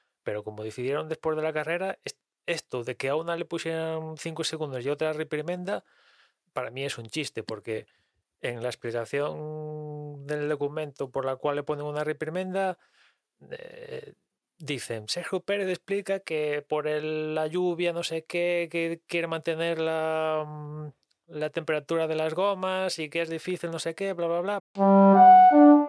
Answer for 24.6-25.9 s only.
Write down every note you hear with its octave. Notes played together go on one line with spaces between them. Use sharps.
G3
F#5
D4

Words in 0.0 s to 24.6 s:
Pero como decidieron después de la carrera, es- esto de que a una le pusieran 5 segundos y otra reprimenda, para mí es un chiste, porque en la explicación del documento por la cual le ponen una reprimenda, eh, dicen, Sergio Pérez explica que por la lluvia, no sé qué, que quiere mantener la, mm, la temperatura de las gomas y que es difícil, no sé qué, bla, bla, bla.